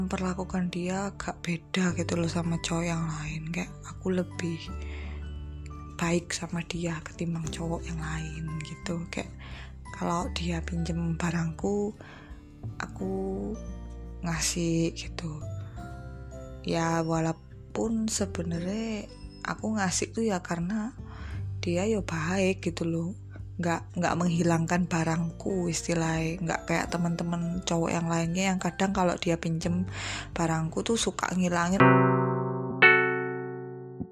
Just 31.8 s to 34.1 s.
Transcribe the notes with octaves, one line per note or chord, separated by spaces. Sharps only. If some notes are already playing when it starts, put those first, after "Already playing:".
Already playing: C3 F#3 C4 G4 B4
F#4 A4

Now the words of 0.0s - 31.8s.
memperlakukan dia agak beda gitu loh sama cowok yang lain. Kayak aku lebih baik sama dia ketimbang cowok yang lain gitu. Kayak kalau dia pinjem barangku aku ngasih gitu. Ya walaupun sebenarnya aku ngasih tuh ya karena dia ya baik gitu loh. Nggak nggak menghilangkan barangku istilahnya. Nggak kayak teman-teman cowok yang lainnya yang kadang kalau dia pinjem barangku tuh suka ngilangin